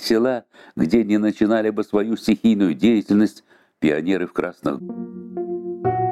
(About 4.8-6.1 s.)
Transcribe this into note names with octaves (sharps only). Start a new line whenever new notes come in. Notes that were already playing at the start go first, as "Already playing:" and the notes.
Already playing: F#3 F4
A#3
F4
A#2 F#4